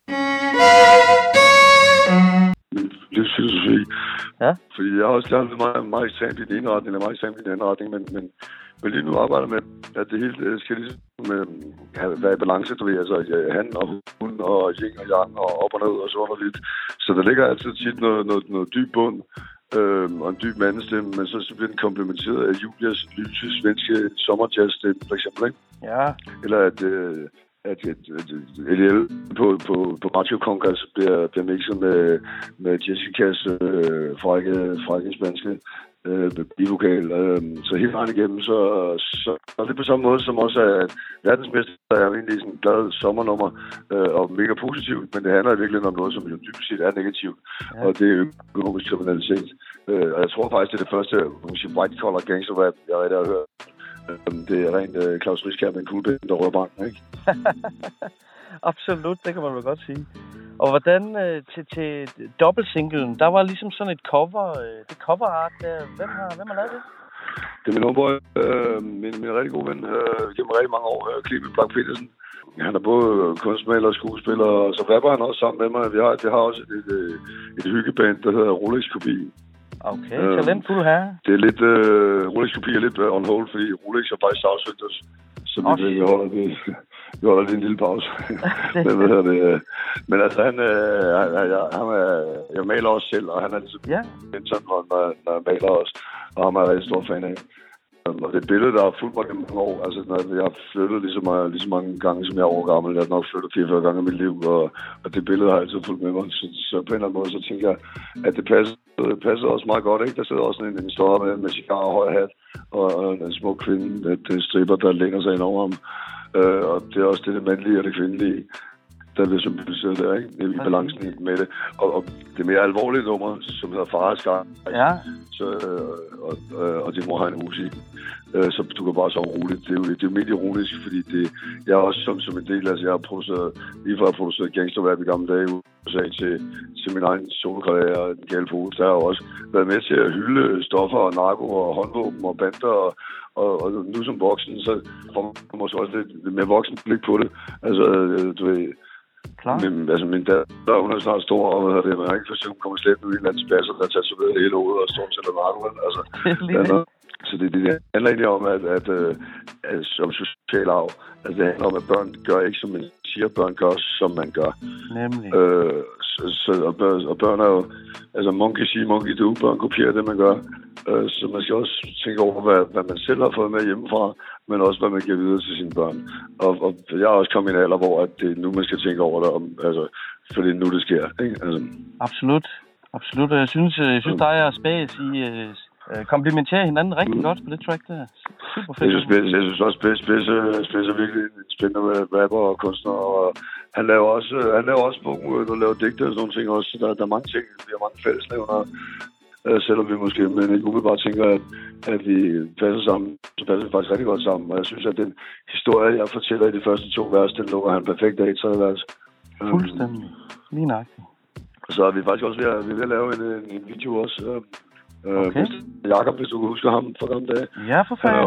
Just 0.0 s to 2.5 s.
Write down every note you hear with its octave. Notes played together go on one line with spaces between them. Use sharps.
C#4
B4 F5
C#5
F#3